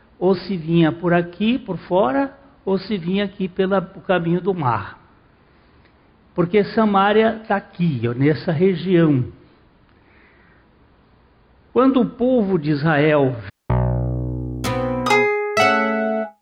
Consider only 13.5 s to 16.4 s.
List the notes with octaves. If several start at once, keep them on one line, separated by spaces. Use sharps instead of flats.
B1
B2 B3 C4
G#4 D#6
A3 C#4 E5 F#5